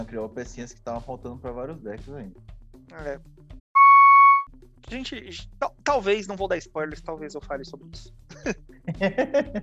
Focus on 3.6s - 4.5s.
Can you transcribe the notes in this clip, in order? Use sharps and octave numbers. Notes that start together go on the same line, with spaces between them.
C#6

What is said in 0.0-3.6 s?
Criou pecinhas que estavam faltando pra vários decks aí. É.